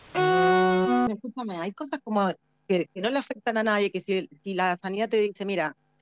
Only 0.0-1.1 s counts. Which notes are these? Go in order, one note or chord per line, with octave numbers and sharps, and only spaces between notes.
D#3 F#4
F3
F#3
B3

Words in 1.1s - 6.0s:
Escúchame, hay cosas como que, no le afectan a nadie, que si, la sanidad te dice, mira,